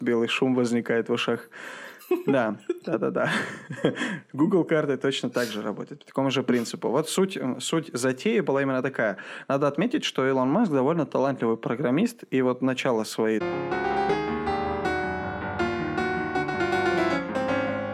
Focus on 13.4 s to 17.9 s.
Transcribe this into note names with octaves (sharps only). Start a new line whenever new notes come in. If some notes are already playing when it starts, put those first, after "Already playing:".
Already playing: G#1 F3 F4
C#3
C#2 F#4
G4
C#2
G4
D#3 G#4
D#2
E1 G4
E1
D#3 F#4
F#2
G1
G1
D#2 F4
D#3
D#2 F#4
D#3
D3 F#4
F#4
G2
F4
G1 F#4
F4
F3
E4
F3 C#4
G#2
C4
G#1 C#4
G#1